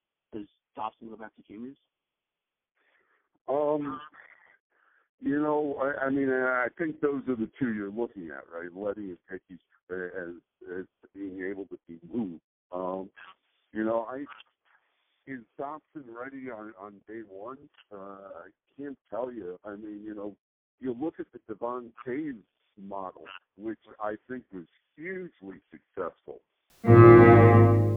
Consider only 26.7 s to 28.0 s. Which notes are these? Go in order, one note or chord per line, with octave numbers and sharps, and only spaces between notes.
G#1 A#2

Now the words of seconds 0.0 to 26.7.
does Dobson go back to Cayman's? Um, you know, I, I mean, I think those are the two you're looking at, right? Leddy and Hickey as as being able to be moved. Um, you know, I is Dobson ready on on day one? Uh, I can't tell you. I mean, you know, you look at the Devon Toews model, which I think was hugely successful